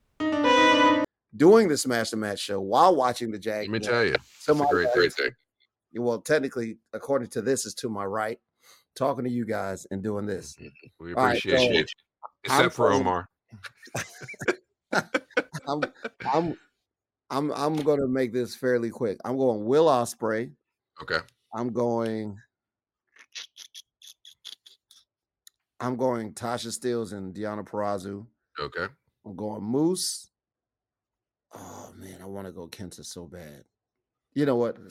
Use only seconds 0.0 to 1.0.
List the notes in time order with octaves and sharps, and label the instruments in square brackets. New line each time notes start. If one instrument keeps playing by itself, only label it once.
[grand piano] D#4
D4
[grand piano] C4 [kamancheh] B4
[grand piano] D#4
D4
D#4